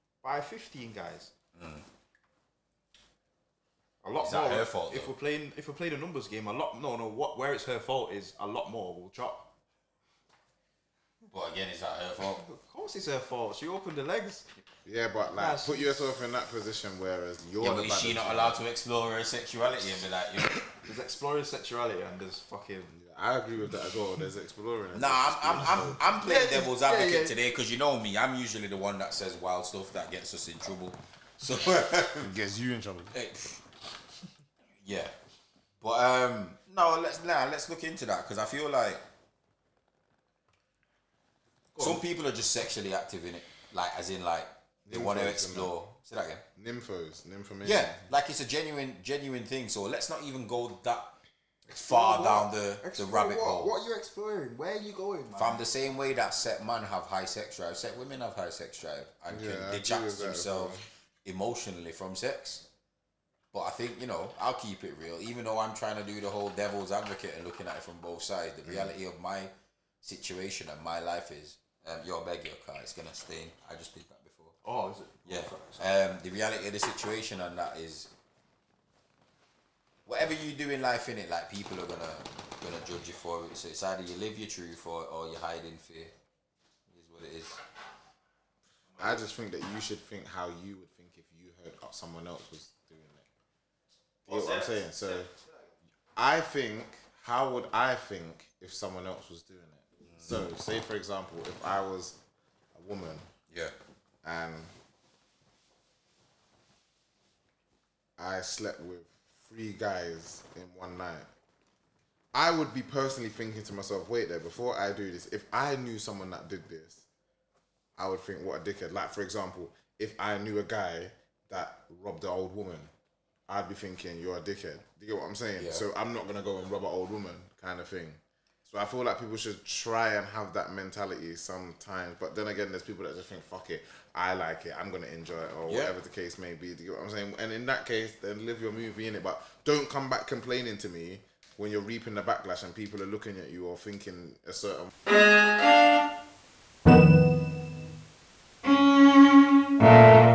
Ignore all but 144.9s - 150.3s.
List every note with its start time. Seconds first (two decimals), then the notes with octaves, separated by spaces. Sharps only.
145.06 G#3 G#5
145.59 D4 F5
146.85 F2 A2 D#3 B3 B4 E7
148.65 C#4
149.80 A#2 A3